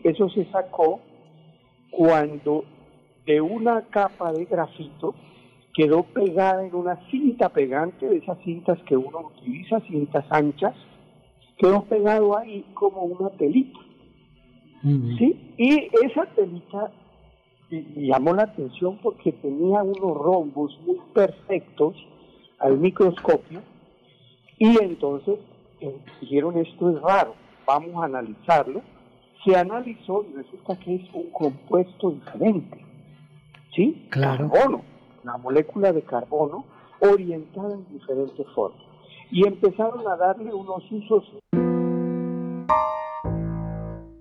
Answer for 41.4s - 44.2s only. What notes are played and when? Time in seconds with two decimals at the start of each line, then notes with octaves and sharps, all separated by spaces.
41.53 F3 B3
42.69 D#5 A5 A#5 C6 D6
43.24 A1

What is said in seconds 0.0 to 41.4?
Eso se sacó cuando de una capa de grafito quedó pegada en una cinta pegante, de esas cintas que uno utiliza, cintas anchas, quedó pegado ahí como una telita. ¿Sí? Y esa telita llamó la atención porque tenía unos rombos muy perfectos al microscopio y entonces eh, dijeron esto es raro, vamos a analizarlo. Se analizó y resulta que es un compuesto diferente. ¿Sí? Claro. Carbono, la molécula de carbono orientada en diferentes formas. Y empezaron a darle unos usos